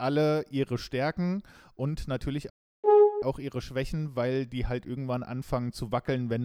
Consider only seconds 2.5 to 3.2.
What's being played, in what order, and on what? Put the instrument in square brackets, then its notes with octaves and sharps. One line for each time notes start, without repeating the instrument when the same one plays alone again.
[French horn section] G#4